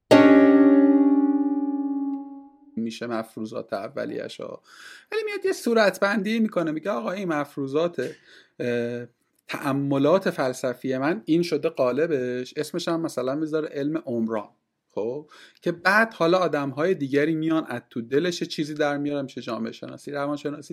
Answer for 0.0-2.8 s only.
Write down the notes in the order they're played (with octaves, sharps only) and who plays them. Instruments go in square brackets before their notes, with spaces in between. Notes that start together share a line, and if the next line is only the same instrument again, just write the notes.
[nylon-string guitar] C#4 D4 G4 C#5 D#5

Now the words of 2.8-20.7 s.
میشه مفروضات اولیش ها ولی میاد یه صورت بندی می‌کنه. میگه آقا این مفروضات تعملات فلسفی من این شده قالبش. اسمش هم مثلا می‌ذاره علم عمران. خب که بعد حالا آدم های دیگری میان از تو دلش چیزی در میارم چه جامعه شناسی روانشناسی